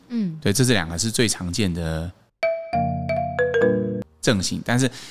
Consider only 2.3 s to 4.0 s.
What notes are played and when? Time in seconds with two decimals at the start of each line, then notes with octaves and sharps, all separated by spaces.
2.43 E5
2.73 F2 C#3 F3 A#3 F5
3.09 E5
3.17 F5
3.39 B4
3.54 A#4
3.61 A#2 G3 A#3 D4 F4 B4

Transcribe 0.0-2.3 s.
嗯，对，这是两个是最常见的